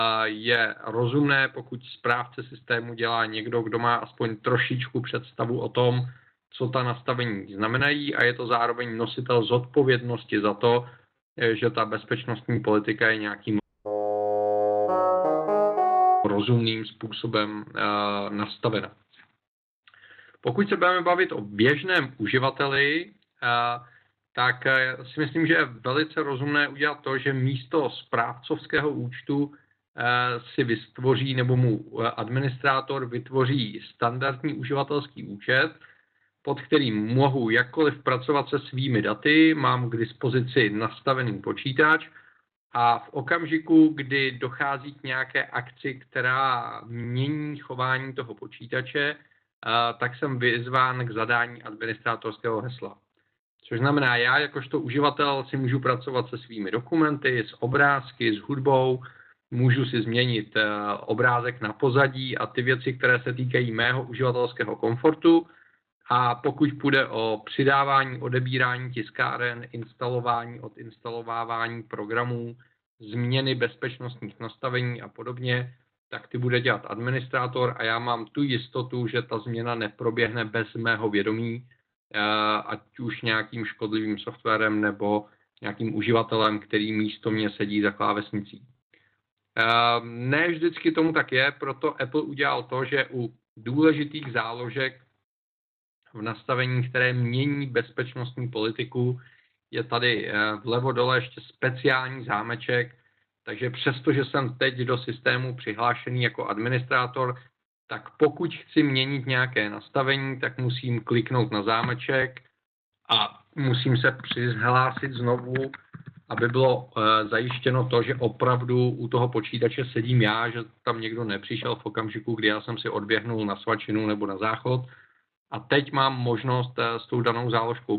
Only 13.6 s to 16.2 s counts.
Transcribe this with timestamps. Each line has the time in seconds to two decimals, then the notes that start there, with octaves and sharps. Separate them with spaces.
13.86 G#2
14.88 F#3
15.24 D#3
15.48 G#3
15.77 F#4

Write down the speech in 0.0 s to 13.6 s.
je rozumné, pokud správce systému dělá někdo, kdo má aspoň trošičku představu o tom, co ta nastavení znamenají a je to zároveň nositel zodpovědnosti za to, eh, že ta bezpečnostní politika je nějakým